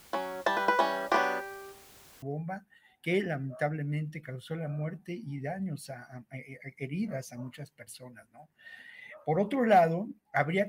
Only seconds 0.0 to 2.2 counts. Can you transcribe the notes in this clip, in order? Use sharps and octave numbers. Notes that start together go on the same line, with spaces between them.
F#3 C#4
E3 G3 A5
B4
B4
E3 G3 C#4
F#3 B3 D4 G4